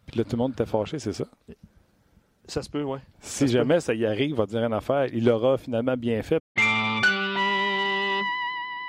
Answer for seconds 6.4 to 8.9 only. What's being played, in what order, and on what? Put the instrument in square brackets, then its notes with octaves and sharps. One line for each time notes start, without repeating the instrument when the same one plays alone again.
[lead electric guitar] A2 [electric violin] D6 [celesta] C7 D7
[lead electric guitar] G3 [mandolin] F#6
[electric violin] B5